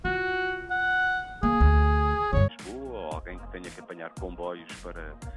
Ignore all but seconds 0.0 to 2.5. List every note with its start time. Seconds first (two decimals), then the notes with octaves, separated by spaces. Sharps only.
0.05 F4 F#4
0.70 F#5
1.43 A#3 G#4
1.60 D2
2.33 G2 D3 C#5